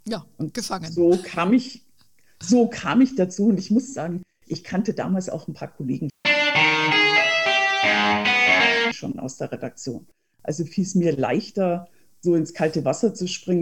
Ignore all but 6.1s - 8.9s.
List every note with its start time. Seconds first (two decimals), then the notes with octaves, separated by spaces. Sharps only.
6.26 D4
6.56 D#3
6.92 G#4
7.18 E5
7.46 G4
7.83 G#2
8.26 B3
8.46 F#2
8.60 A#3